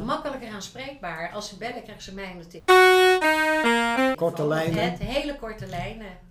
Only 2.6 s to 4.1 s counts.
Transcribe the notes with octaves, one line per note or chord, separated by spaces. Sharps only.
F#4
D#4
A#3
C4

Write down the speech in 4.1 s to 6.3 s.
Korte lijnen. Het, hele korte lijnen.